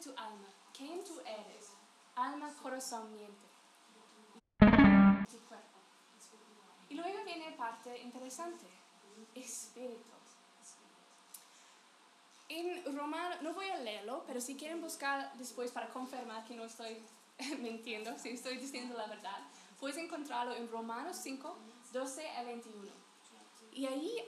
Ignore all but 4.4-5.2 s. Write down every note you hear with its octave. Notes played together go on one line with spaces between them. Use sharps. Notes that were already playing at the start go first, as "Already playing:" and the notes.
G#3
A#3
A3
C#4
G3